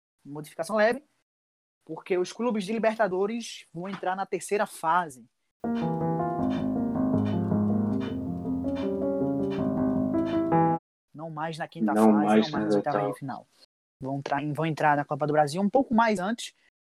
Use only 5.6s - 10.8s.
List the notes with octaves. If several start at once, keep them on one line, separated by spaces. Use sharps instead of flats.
A#3
E3
E3
F4
G#1
G#1
A#3
G#1
G#2
F3
G#2
A#3
C3
F2
F3
F2
C#4
G3
C#4
C#3
G3
G#1
G#1
G#1
E4
E4
E3